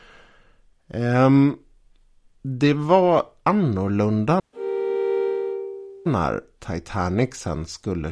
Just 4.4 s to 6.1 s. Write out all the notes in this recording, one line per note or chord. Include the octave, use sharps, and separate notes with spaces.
G4 A#4